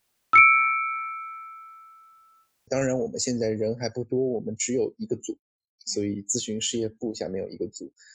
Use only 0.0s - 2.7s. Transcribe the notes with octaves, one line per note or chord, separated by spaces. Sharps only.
E6 C#7 D7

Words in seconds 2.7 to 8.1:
当然，我们现在人还不多，我们只有一个组，所以咨询事业部下面有一个组。